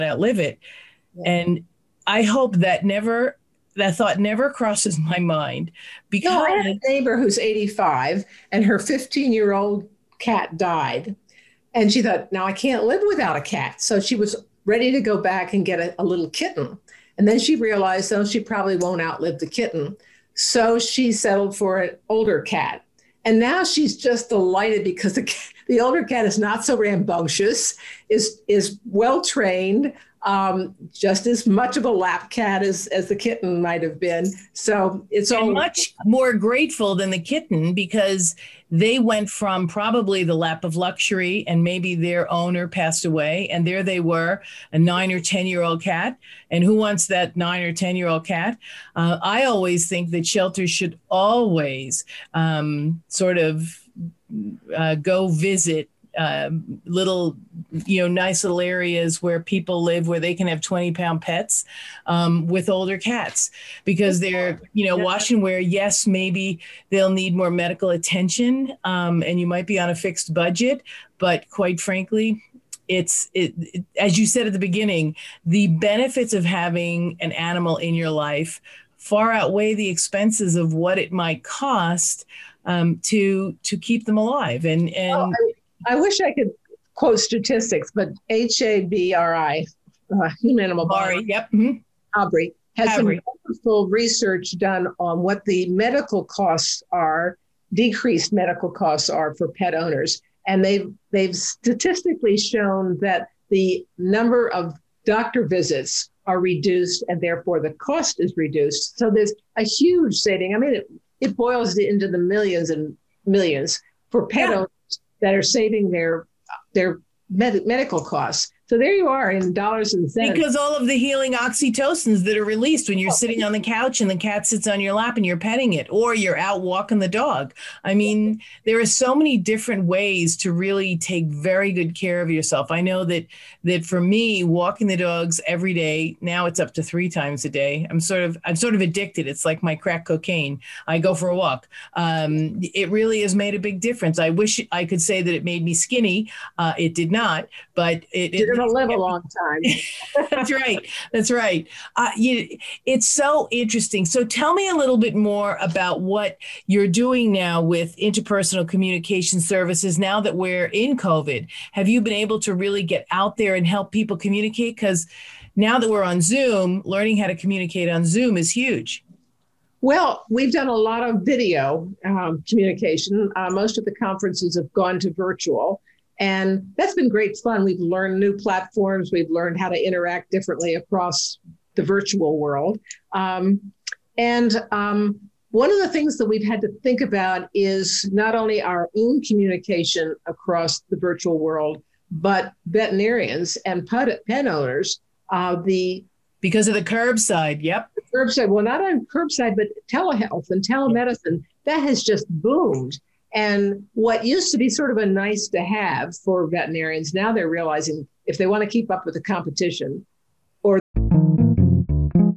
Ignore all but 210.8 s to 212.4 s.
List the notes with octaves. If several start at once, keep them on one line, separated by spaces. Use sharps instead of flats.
A1
D#3 F3
A2 E3 A#3
F#2 C3 F3
D2
F3 G#3